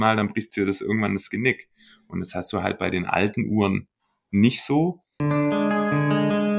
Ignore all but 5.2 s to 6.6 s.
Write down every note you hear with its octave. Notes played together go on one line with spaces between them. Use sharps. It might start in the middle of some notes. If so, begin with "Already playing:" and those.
Already playing: D3
D4
G#3
G#4
D3
G#3
G#3